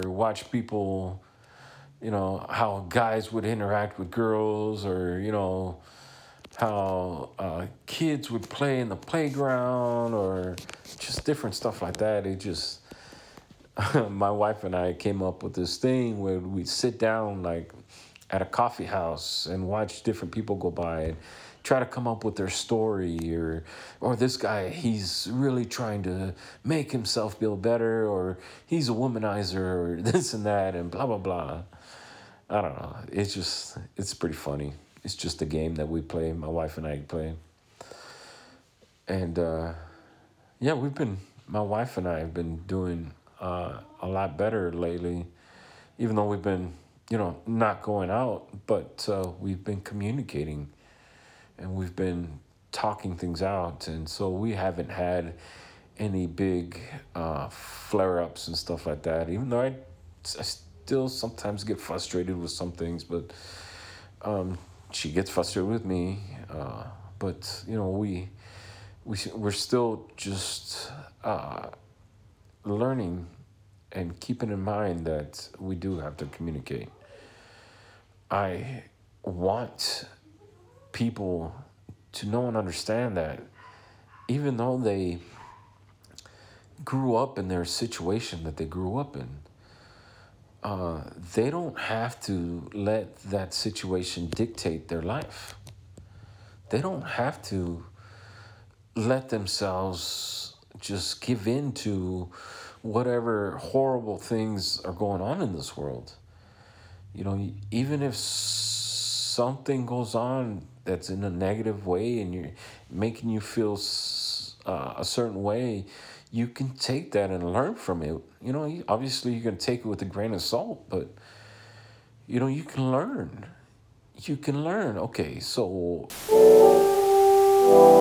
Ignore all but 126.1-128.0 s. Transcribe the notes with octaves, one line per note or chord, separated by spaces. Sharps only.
E2 B2 F#3 A4
G4
G4
G2 E3 G3 B3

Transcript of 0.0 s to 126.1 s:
watch people you know, how guys would interact with girls or, you know, how uh, kids would play in the playground or just different stuff like that. It just, my wife and I came up with this thing where we'd sit down like at a coffee house and watch different people go by and try to come up with their story or or this guy he's really trying to make himself feel better or he's a womanizer or this and that and blah blah blah I don't know. It's just it's pretty funny. It's just a game that we play. My wife and I play. And uh, yeah, we've been. My wife and I have been doing uh, a lot better lately, even though we've been, you know, not going out, but uh, we've been communicating, and we've been talking things out, and so we haven't had any big uh, flare ups and stuff like that. Even though I, I still sometimes get frustrated with some things, but um, she gets frustrated with me. Uh, but you know, we we we're still just uh, learning and keeping in mind that we do have to communicate. I want people to know and understand that even though they grew up in their situation that they grew up in, uh, they don't have to let that situation dictate their life. They don't have to let themselves just give in to whatever horrible things are going on in this world. You know, even if something goes on that's in a negative way and you're making you feel uh, a certain way, you can take that and learn from it. You know, obviously you can take it with a grain of salt, but you know, you can learn. You can learn, okay, so